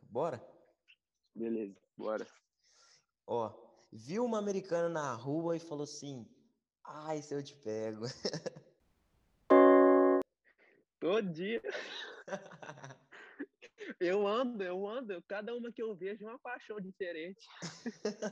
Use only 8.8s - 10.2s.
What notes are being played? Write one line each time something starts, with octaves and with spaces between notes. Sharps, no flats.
C#4 F#4 B4 C#5 D#5 C6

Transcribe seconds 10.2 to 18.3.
Todo dia. eu ando, eu ando, cada uma que eu vejo é uma paixão diferente.